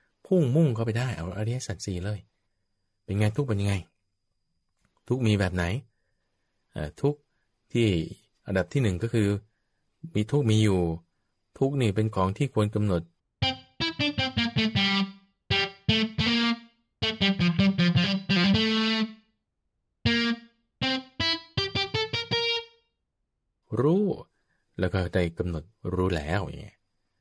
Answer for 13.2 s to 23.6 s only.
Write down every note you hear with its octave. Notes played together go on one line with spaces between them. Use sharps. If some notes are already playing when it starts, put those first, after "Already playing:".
C4
E4
D4
C4
A#3
A3
G3
G3
A3
A3
A#3
A3
G3
F3
G3
F3
F3
G3
G3
F3
G3
A3
A#3
C4
E4
G4
G4
A4
A#4
A#4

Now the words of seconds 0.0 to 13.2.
พุ่งมุ่งเข้าไปได้เอาอริยสัจสี่เลยเป็นไงทุกข์เป็นยังไงทุกข์มีแบบไหนเอ่อทุกข์ที่อันดับที่หนึ่งก็คือมีทุกข์มีอยู่ทุกข์นี่เป็นของที่ควรกำหนด